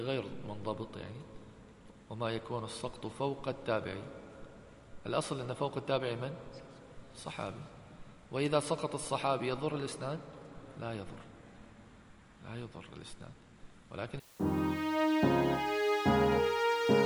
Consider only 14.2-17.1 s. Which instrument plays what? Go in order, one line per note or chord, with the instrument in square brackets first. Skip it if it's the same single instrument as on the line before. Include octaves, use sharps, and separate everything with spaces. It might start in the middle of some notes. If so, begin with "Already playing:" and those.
[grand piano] F2 D#3 G3 [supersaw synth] D#4
[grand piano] C#2 C#3 F3 C4 F4 [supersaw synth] G#4
[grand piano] D#2 C#3 G#3 [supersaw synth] A#4
[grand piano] C#3 G#3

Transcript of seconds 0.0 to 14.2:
غير منضبط يعني وما يكون السقط فوق التابعي. الأصل أن فوق التابعي من؟ صحابي وإذا سقط الصحابي يضر الإسناد؟ لا يضر. لا يضر الإسناد. ولكن